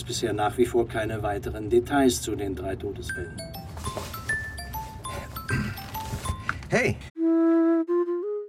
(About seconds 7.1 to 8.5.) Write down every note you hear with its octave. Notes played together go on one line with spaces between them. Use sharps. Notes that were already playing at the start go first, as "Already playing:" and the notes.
E4
F4
F4
G#4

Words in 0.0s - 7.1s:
bisher nach wie vor keine weiteren Details zu den drei Todesfällen. Hey,